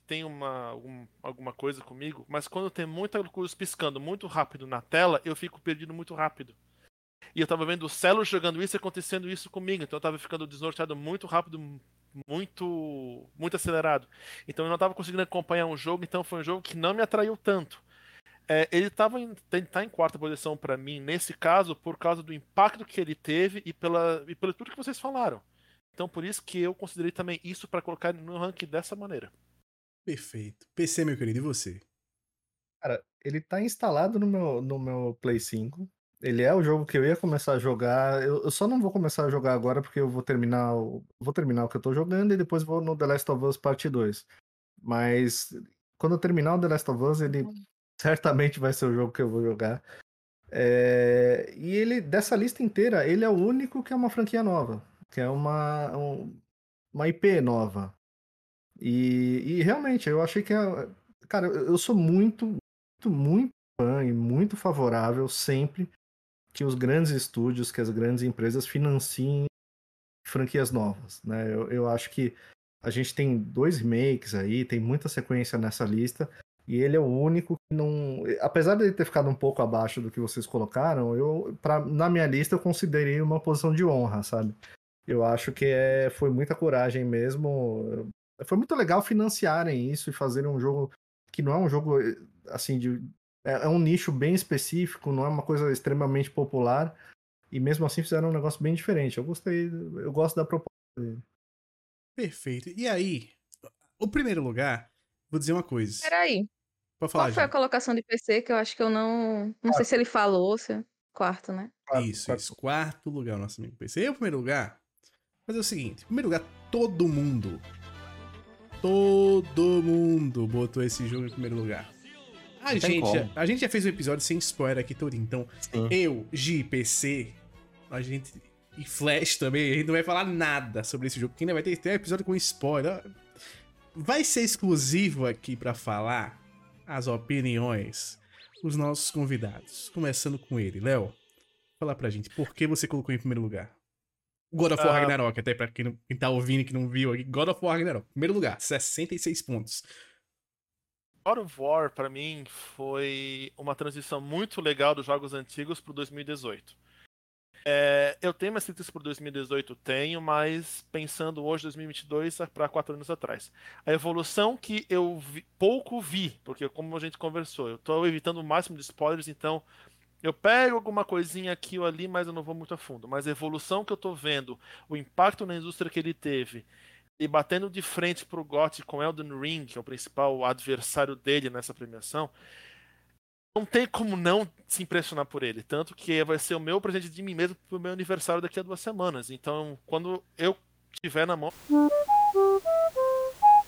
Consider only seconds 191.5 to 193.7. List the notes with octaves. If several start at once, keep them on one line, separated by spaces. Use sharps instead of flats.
D4
D5
G#5
G4
E5
C5
G#5